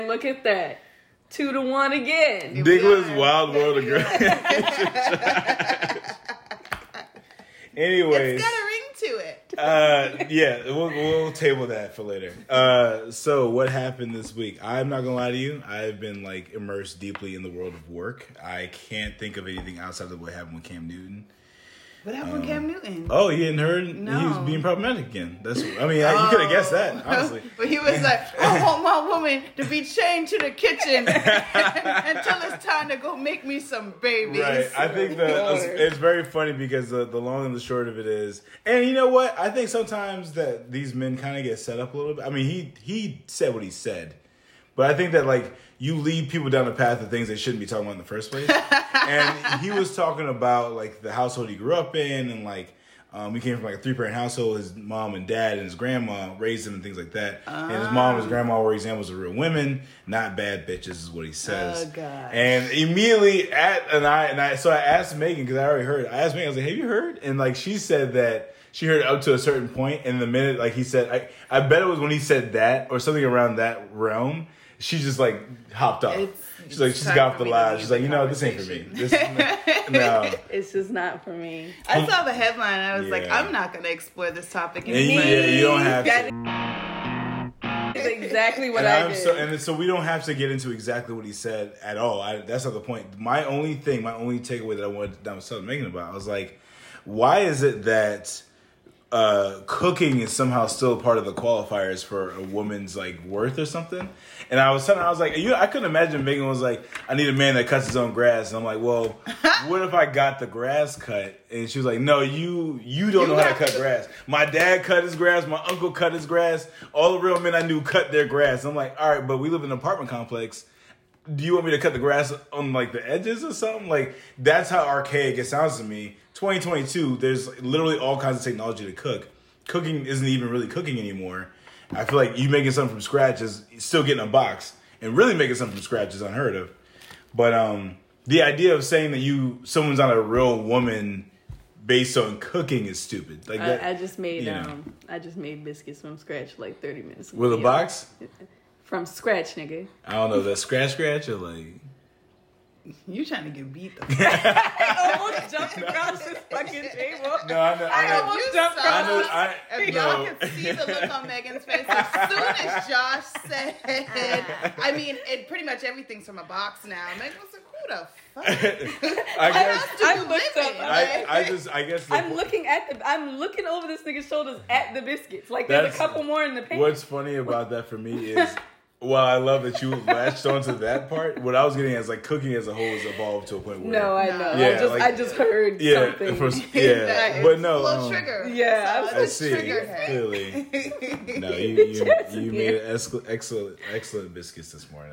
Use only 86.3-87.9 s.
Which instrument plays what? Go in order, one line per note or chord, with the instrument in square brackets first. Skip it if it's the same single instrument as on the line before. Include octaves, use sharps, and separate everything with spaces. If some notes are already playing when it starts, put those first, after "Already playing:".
Already playing: [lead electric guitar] A#2
[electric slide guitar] F3 G#3 D#4 A#4 C#5
[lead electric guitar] B2
[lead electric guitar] A#2 [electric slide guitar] C#3 F3 G#3 C#4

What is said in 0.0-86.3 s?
and look at that, two to one again. Digless are. Wild World of Girls. Anyways, It's got a ring to it. uh, yeah, we'll, we'll table that for later. Uh, so what happened this week? I'm not gonna lie to you. I've been like immersed deeply in the world of work. I can't think of anything outside of what happened with Cam Newton. What happened with Cam Newton? Oh, he hadn't heard? He was being problematic again. That's. I mean, I, you could have oh. guessed that. Honestly. But he was like, I want my woman to be chained to the kitchen until it's time to go make me some babies. Right. I think that it's, it's very funny because the, the long and the short of it is, and you know what? I think sometimes that these men kind of get set up a little bit. I mean, he he said what he said, but I think that like you lead people down the path of things they shouldn't be talking about in the first place. and he was talking about like the household he grew up in, and like. Um, we came from like a three parent household. His mom and dad and his grandma raised him and things like that. And his mom and his grandma were examples of real women, not bad bitches, is what he says. Oh. And immediately at and I and I so I asked Megan because I already heard. I asked Megan, I was like, "Have you heard?" And like she said that she heard up to a certain point. point, and the minute like he said, I I bet it was when he said that or something around that realm. She just like hopped off. It's- she's like, she's got off the line. She's like, you know, this ain't for me. This, no. It's just not for me. I um, saw the headline. I was like, I'm not going to explore this topic And anymore. yeah, you don't have That to.